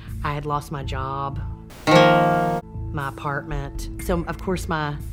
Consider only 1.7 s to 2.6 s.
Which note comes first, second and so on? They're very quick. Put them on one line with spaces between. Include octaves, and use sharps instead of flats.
D#3 F3 A#3